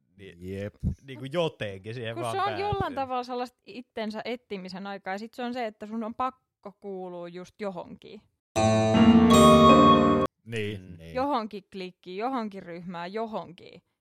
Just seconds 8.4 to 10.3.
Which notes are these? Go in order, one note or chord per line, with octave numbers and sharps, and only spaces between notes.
A2
F1 A3 A#3 F7
D#2 D#5 C#6
G2 C5 D#7